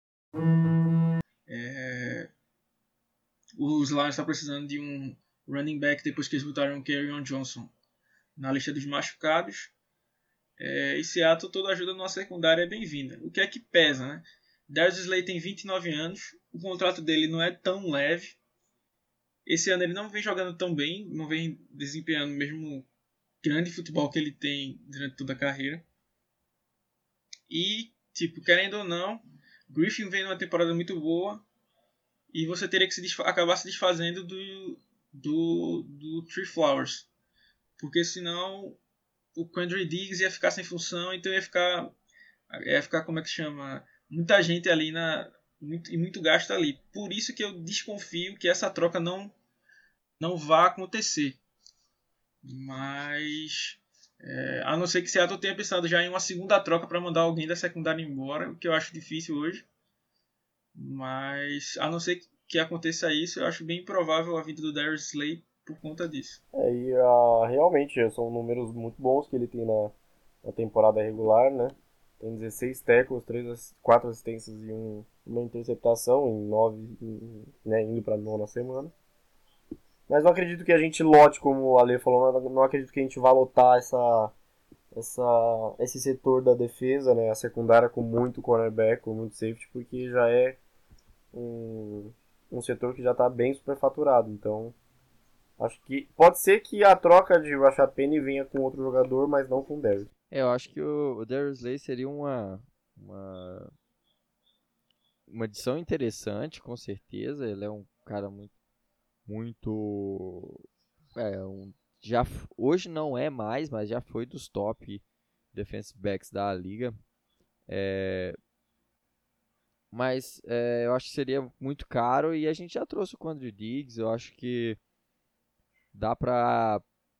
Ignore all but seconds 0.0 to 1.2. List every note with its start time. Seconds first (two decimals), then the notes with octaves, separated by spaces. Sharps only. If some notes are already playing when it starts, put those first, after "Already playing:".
0.35 E3
0.85 E3